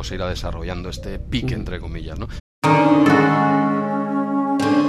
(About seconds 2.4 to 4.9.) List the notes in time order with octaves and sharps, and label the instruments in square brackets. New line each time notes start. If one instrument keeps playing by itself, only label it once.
[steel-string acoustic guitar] F2 D3 D4 [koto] D#3 [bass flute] C#4
[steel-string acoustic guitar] G#3 [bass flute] C#4 [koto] F#4 A4
[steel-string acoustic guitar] D3 C4 [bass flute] C#4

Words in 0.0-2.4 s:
se irá desarrollando este pique, entre comillas, ¿no?